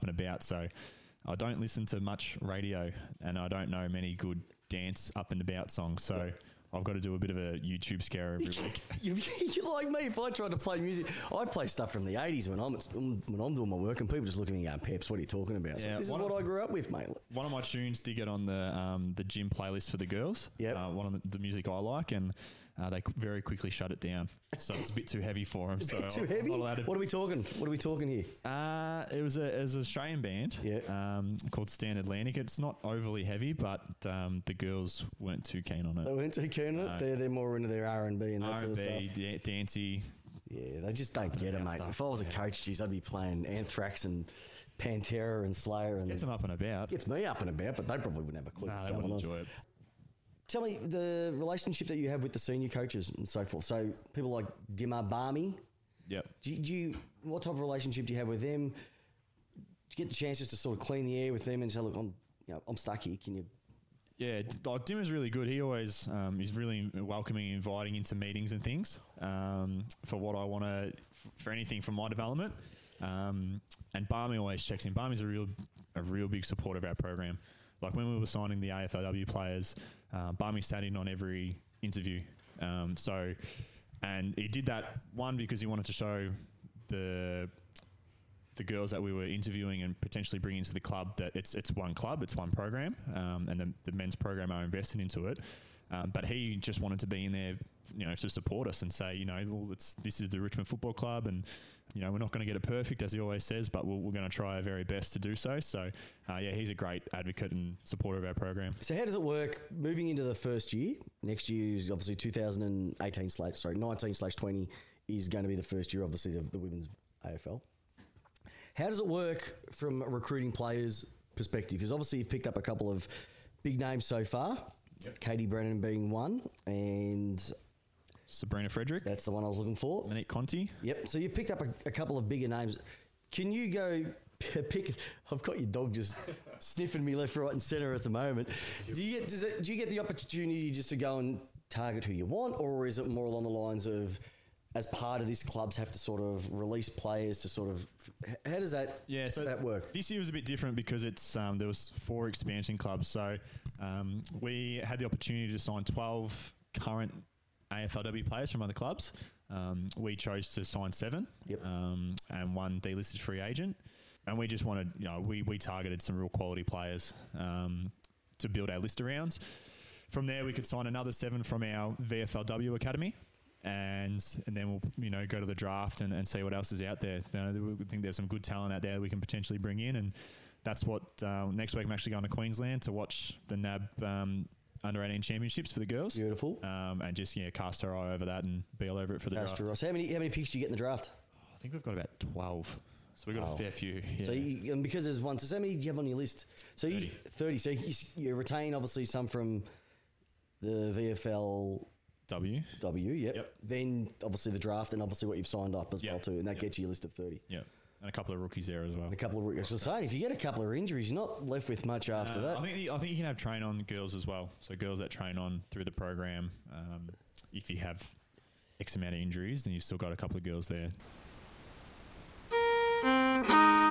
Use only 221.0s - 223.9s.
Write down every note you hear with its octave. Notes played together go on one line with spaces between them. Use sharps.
A#4
C4
G#3 D#4